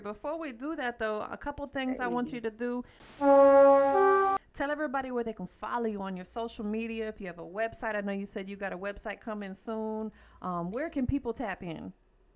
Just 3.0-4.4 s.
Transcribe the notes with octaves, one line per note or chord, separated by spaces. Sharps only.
C#4
G4